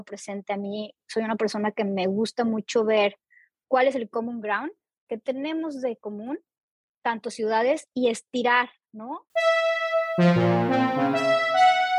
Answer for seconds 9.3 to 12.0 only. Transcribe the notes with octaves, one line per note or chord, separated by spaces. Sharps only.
E5
F3
A#2
C4
C#3
E5
F#5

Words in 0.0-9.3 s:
presente. A mí soy una persona que me gusta mucho ver cuál es el common ground que tenemos de común, tanto ciudades, y estirar ¿no?